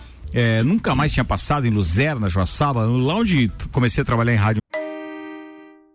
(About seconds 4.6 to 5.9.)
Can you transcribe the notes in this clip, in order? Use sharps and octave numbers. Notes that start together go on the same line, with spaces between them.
D#4 G4 D#5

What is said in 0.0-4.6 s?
É, nunca mais tinha passado em Luzerna, Joaçaba, lá onde comecei a trabalhar em rádio,